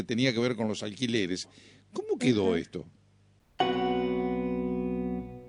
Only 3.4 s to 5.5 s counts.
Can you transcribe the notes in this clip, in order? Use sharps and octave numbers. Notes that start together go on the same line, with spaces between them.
B1 D#3 B3 C4 F#4 F#5